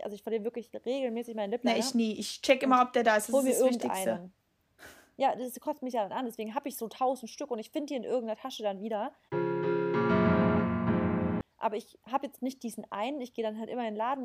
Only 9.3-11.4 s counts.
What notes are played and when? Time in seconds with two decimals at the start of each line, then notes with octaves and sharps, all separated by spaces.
9.32 C#3 F3
9.63 C#3 F3
9.94 A#2 C#3
10.09 F#2 A#2
10.25 F2 G#2
10.40 F#2 A#2
10.56 F#2 A#2
10.87 F2 G#2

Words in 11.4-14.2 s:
Aber ich habe jetzt nicht diesen einen. Ich gehe dann halt immer in den Laden